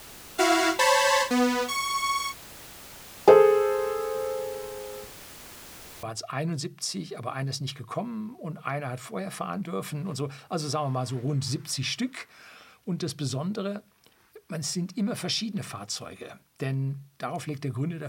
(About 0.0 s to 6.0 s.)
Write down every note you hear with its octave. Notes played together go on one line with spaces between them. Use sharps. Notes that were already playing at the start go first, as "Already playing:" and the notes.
E4 F#4 F5
C5 C#5 A5 B5
B3
C#6
G#4 A4 C5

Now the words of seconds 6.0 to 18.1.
waren es 71, aber einer ist nicht gekommen und einer hat vorher fahren dürfen und so. Also sagen wir mal so rund 70 Stück. Und das Besondere, es sind immer verschiedene Fahrzeuge. Denn darauf legt der Gründer der